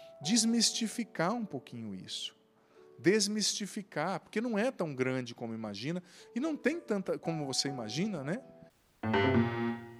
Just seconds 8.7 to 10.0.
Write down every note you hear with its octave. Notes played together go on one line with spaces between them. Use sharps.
A2
G2
C3
A#2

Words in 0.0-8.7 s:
desmistificar um pouquinho isso. Desmistificar, porque não é tão grande como imagina, e não tem tanta como você imagina, né?